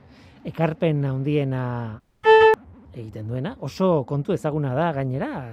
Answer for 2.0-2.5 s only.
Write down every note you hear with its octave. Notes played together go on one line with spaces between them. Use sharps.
A4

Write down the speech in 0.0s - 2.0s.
Ekarpen handiena